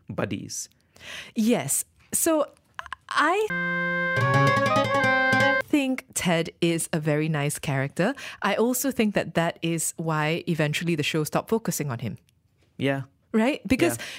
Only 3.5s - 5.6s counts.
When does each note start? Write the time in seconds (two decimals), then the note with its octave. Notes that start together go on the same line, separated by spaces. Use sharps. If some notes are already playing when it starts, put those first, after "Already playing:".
Already playing: F3 C5
4.16 C#3
4.21 C3 C#5
4.34 C#3
4.47 C4
4.56 C#4
4.61 C#5
4.66 C4 D#5
4.76 C#4
4.84 C4
4.89 C#4 C#5
4.99 C4 C5
5.32 C4
5.40 C#4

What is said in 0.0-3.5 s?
buddies. Yes. So I